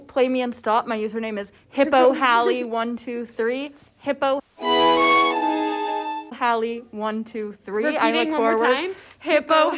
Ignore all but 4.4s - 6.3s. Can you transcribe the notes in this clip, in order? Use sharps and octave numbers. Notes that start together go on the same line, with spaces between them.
B3 E4 G#4 B5
C#6
D#4 G#4 A5